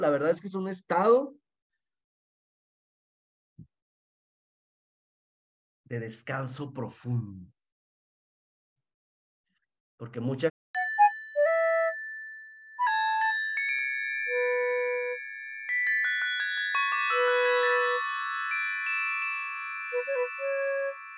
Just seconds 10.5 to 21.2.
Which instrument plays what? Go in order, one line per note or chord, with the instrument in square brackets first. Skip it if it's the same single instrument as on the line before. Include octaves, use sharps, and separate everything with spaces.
[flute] F#5 [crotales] A6
[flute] G#5
D5
E5
B5
[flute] A5 [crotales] G#6
[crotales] A6
C#7
D7
C#7
[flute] B4
[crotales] B6
A6
F#6
F#6
G#6
G#6
C#6
D6
[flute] B4 [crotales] E6
[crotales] F#6
G#6
A6
D7
E7
E7
[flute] B4
C#5
B4
C#5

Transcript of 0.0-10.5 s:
la verdad es que es un estado de descanso profundo. Porque mucha